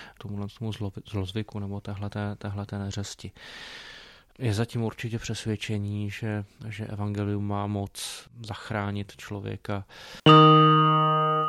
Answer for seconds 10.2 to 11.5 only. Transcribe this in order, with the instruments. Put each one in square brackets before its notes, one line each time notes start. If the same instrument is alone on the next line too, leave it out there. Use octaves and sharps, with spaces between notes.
[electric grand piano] D#3 [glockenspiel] D#6 F7 F#7